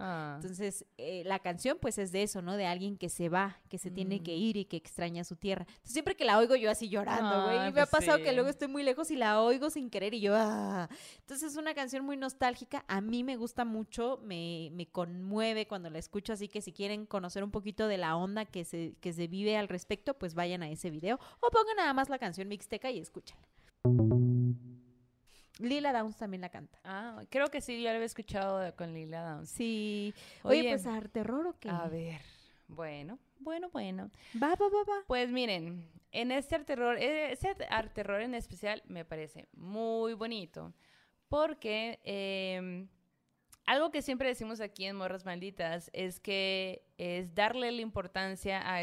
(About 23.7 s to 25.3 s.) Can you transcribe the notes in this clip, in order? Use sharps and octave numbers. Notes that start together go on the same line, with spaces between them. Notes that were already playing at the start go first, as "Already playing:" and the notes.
B2
A2
B2